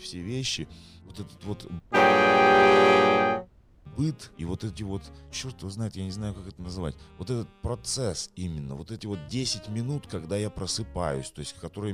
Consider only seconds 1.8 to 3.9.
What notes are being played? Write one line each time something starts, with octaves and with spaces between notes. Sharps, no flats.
G2 A#2 F#3 G4 G#4 G5